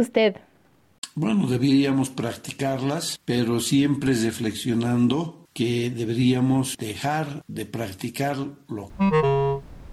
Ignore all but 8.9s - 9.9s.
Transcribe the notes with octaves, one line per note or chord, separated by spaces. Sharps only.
G3
D#3
C#3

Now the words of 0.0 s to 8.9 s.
usted? Bueno, deberíamos practicarlas, pero siempre reflexionando que deberíamos dejar de practicar lo